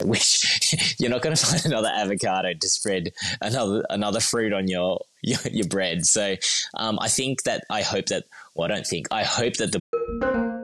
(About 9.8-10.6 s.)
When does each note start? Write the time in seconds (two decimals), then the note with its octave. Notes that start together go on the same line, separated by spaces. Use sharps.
9.93 A#4
10.08 A#3
10.21 C4 C5
10.34 A#3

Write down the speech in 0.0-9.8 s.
which you're not going to find another avocado to spread another another fruit on your your, your bread. So um, I think that I hope that well, I don't think I hope that the